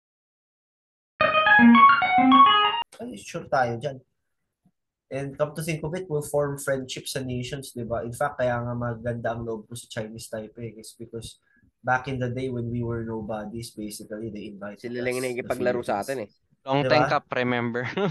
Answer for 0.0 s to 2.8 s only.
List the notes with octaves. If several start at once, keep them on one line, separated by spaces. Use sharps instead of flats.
D#5
D#5
G#5
A#3
C#6
F6
F#5
C4
C#6
G#4
A#5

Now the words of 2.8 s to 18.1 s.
ay sure tayo dyan. And come to think of it, we'll form friendships sa nations, di ba? In fact, kaya nga maganda ang loob ko sa Chinese Taipei is because back in the day when we were nobodies, basically, they invited Sila lang us, yung the nakikipaglaro sa atin eh. Long Diba? time cup, remember?